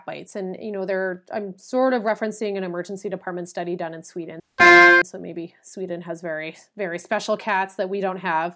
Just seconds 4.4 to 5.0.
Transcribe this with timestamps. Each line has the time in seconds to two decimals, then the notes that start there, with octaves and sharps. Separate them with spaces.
4.60 F4 C5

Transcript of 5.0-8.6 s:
So maybe Sweden has very, very special cats that we don't have.